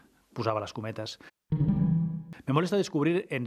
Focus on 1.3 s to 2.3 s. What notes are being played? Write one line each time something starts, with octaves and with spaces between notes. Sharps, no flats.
D#3
C#3
G3
E3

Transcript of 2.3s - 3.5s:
Me molesta descubrir en